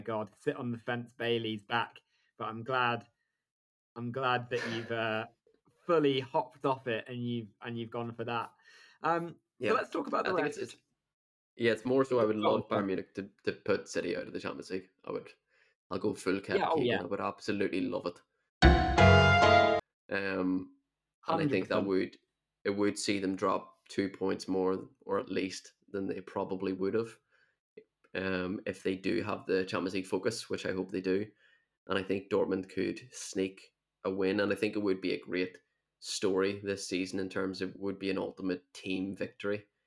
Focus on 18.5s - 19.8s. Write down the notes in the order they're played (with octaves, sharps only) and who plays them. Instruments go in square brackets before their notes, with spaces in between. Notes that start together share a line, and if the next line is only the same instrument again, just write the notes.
[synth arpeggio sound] C2 E3 F#5 [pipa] F4
[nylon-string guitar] F#2 C#3 E5 [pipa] G#4 B4 [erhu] F5
[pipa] G#3 D#5 C6 [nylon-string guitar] A3 E4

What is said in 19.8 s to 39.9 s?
Um, and 100%. I think that would it would see them drop two points more, or at least than they probably would have, um, if they do have the Champions League focus, which I hope they do. And I think Dortmund could sneak a win, and I think it would be a great story this season in terms of would be an ultimate team victory.